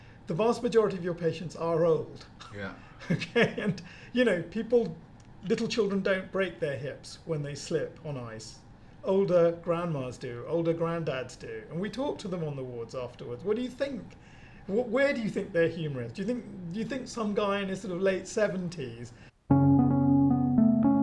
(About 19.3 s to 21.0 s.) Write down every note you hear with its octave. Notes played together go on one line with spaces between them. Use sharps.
F#2 C#3 C#4
B3
C#4
B3
A3
C#4